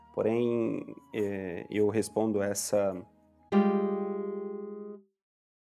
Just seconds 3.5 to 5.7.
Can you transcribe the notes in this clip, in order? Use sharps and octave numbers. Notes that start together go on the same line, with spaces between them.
G3 G#3 F4 G4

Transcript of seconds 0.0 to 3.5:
Porém, é, eu respondo essa,